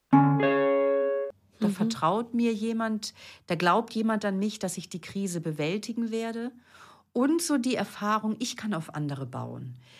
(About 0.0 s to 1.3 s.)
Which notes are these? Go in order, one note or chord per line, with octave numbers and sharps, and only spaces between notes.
D3 C#4
G#4 C#5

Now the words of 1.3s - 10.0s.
Da mhm. vertraut mir jemand, da glaubt jemand an mich, dass ich die Krise bewältigen werde. Und so die Erfahrung, ich kann auf andere bauen.